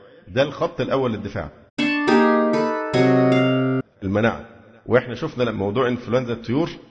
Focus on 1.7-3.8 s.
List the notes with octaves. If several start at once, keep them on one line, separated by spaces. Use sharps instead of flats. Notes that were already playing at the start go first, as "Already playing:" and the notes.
D4 A5 C6 C#6
A#3 D#4 G4 G#4
A4 B4
C3 F#3 C#5 D#5
F5